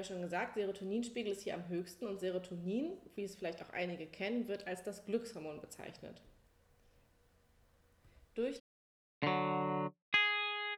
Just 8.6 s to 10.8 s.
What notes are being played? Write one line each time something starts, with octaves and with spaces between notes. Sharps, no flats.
D3 F#3
G#4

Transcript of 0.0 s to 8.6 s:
schon gesagt, Serotoninspiegel ist hier am höchsten und Serotonin, wie es vielleicht auch einige kennen, wird als das Glückshormon bezeichnet. Durch